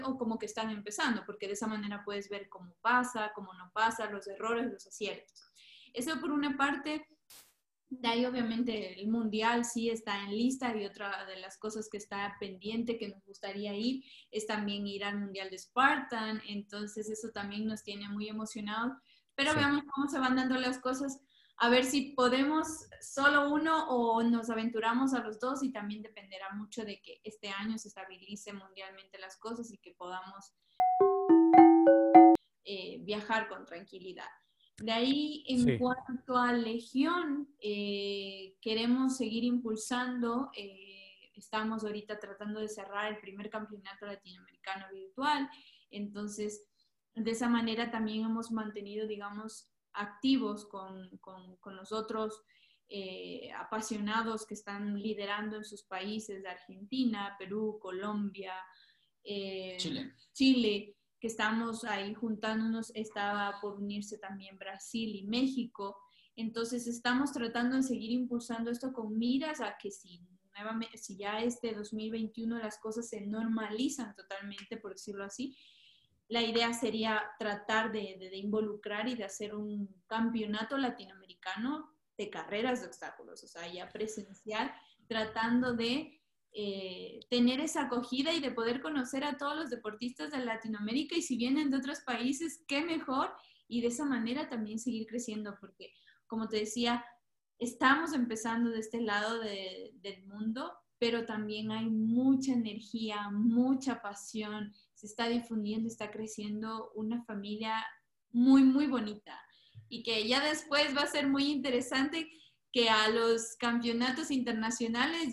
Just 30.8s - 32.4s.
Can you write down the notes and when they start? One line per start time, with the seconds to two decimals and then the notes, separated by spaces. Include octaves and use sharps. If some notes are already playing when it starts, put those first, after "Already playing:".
Already playing: F#5
31.01 G4
31.29 E4
31.53 F#5
31.58 E4 G5
31.87 C#5
32.15 E4 F#5